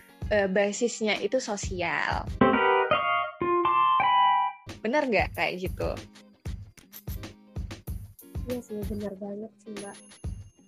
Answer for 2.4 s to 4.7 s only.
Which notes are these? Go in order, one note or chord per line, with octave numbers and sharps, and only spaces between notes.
A3 C4 G4
G4 A#4 B4 D#5 F#5
D#5 F5 C#6
F4
A5 C6 D6
G5 G#5 B5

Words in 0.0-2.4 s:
uh, basisnya itu sosial.